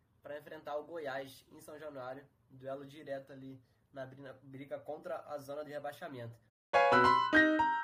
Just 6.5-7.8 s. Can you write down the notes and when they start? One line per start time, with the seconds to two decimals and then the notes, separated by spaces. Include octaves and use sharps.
6.73 B4 C#5 F5 G#5
6.92 B2 B5 E6 F#6
7.04 B5 C6
7.33 D#4 G6 A#6
7.59 A#5